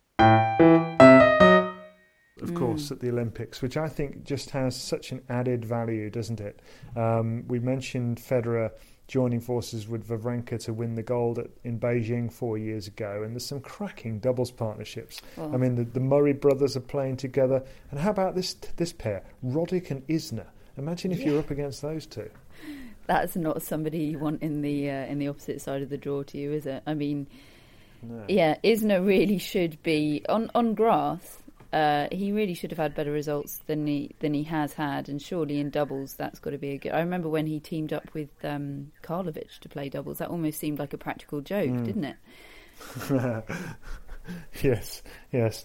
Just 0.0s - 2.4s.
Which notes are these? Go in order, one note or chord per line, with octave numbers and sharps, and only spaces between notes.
A2 G5
E3
C3 E5
D#5
F#3 D#5